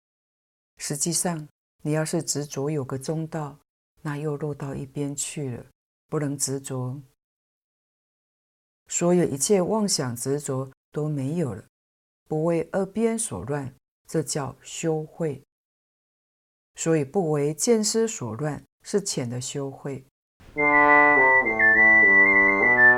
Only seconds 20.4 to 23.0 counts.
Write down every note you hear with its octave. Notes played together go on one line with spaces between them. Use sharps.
D3 C7
B6
B6
C3
A2 C7
A6
A2 B6
G2
C7
B6
C7
B2 B6
A6